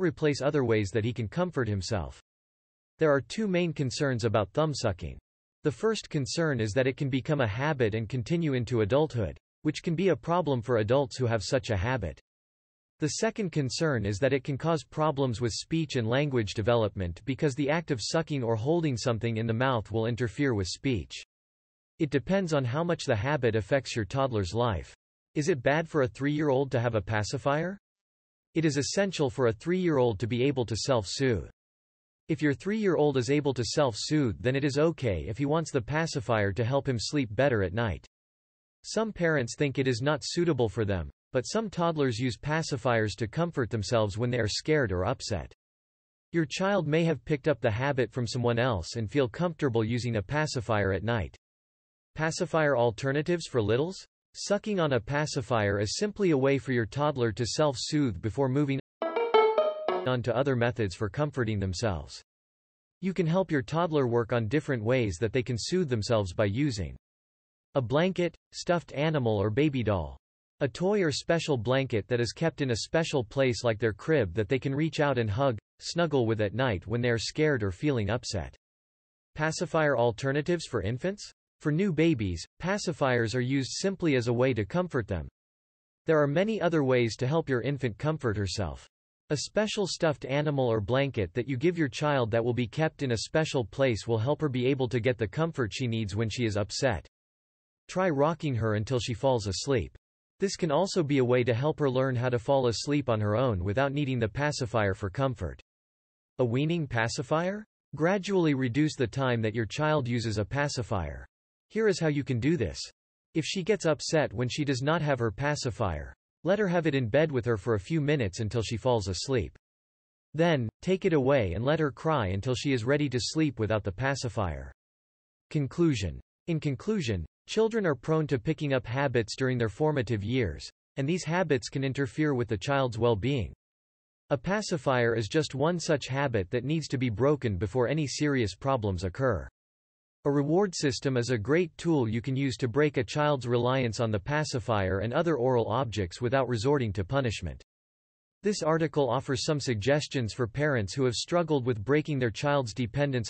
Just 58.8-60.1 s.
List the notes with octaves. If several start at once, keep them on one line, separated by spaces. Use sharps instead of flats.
E4
A#4
A4
D#5
F#3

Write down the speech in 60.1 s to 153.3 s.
on to other methods for comforting themselves. You can help your toddler work on different ways that they can soothe themselves by using a blanket, stuffed animal or baby doll. A toy or special blanket that is kept in a special place like their crib that they can reach out and hug, snuggle with at night when they are scared or feeling upset. Pacifier alternatives for infants? For new babies, pacifiers are used simply as a way to comfort them. There are many other ways to help your infant comfort herself. A special stuffed animal or blanket that you give your child that will be kept in a special place will help her be able to get the comfort she needs when she is upset. Try rocking her until she falls asleep. This can also be a way to help her learn how to fall asleep on her own without needing the pacifier for comfort. A weaning pacifier? Gradually reduce the time that your child uses a pacifier. Here is how you can do this. If she gets upset when she does not have her pacifier, let her have it in bed with her for a few minutes until she falls asleep. Then, take it away and let her cry until she is ready to sleep without the pacifier. Conclusion. In conclusion, children are prone to picking up habits during their formative years, and these habits can interfere with the child's well-being. A pacifier is just one such habit that needs to be broken before any serious problems occur. A reward system is a great tool you can use to break a child's reliance on the pacifier and other oral objects without resorting to punishment. This article offers some suggestions for parents who have struggled with breaking their child's dependence